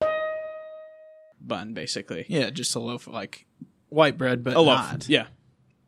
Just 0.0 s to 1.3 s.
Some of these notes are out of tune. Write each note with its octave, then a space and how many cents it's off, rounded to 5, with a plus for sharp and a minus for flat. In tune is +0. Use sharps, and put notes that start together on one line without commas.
D#5 +15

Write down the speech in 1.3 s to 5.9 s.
bun, basically. Yeah, just a loaf of like white bread, but A loaf. not. Yeah.